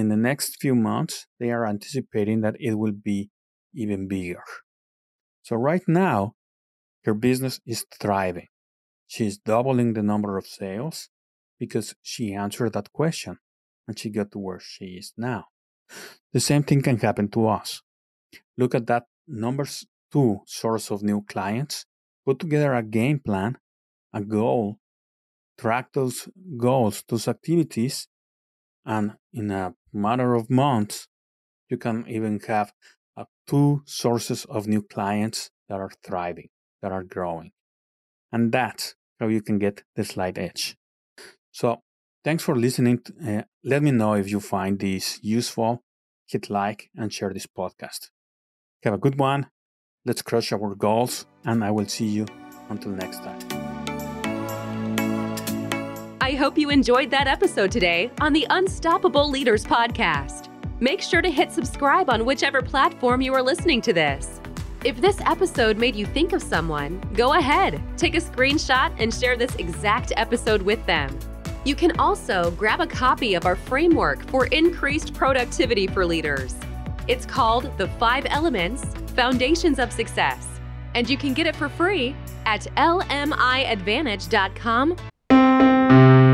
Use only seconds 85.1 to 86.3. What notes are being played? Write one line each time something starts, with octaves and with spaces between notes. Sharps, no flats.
C4
C4
C3